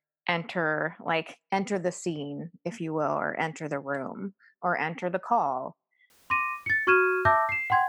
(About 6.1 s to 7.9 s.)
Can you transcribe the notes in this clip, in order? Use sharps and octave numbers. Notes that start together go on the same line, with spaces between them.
C6 D6 A#6 D#7
A6 C#7
F#4 C#6 F6 G#6 D#7 E7
E5 A5 D6 E6 G6 A#6
C7 E7
F#5 G5 C6 G#6